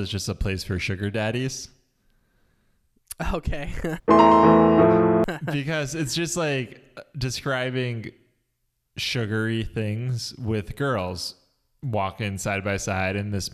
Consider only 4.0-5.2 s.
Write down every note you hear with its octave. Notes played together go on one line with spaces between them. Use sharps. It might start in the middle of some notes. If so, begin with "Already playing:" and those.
E2 E3 A3 C6
A#5
C6
E2 E3 A3
A2 F3 A3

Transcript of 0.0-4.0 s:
is just a place for sugar daddies Okay.